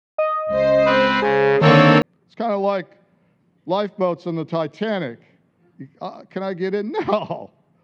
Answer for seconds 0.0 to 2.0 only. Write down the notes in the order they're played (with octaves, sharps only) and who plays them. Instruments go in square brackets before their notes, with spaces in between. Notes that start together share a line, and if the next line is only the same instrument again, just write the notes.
[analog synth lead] D#5
[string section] C#2 C5
[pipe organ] C4 B4
[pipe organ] C#3 [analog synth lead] G#4
[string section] D3 A#3 C#5 [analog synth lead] D#3 [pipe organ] C4 A4